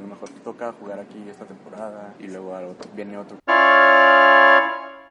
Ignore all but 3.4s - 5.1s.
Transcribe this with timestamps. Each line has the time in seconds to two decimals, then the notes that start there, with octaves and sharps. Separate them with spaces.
3.48 C#4 E4 F4 C#5 D5 F6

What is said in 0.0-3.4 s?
lo mejor te toca jugar aquí esta temporada y luego viene otro